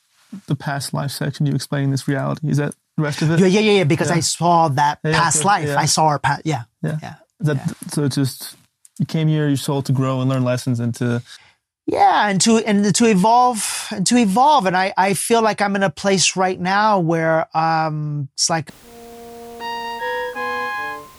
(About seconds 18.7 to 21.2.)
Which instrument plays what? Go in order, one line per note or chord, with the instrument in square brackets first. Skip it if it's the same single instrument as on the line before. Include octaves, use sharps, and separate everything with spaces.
[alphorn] A#3
[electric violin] A#5
[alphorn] B4 [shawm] A#5 [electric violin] G#6
[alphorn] B3 [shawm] G#5 [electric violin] C6
[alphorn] D3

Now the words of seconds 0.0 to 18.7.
the past life section you explaining this reality. Is that the rest of it? Yeah yeah yeah, yeah because yeah. i saw that yeah, past life. i saw our past yeah yeah. yeah that, so it's just you came here your soul to grow and learn lessons and to yeah and to and to evolve and to evolve. And i i feel like i'm in a place right now where um it's like